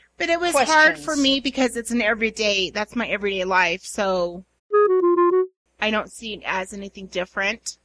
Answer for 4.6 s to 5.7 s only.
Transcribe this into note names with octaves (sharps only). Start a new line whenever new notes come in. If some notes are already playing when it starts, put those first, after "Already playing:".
G#4
F#4
F4
F4
F#4